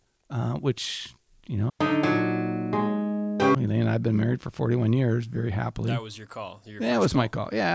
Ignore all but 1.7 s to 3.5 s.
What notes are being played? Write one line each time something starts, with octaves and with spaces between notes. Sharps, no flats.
D3 D#4
A#2 F#3
G#3
C#3 G4 B4 G5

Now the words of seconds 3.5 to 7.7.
Elaine and I've been married for 41 years, very happily. That was your call. Your That was my call. Yeah,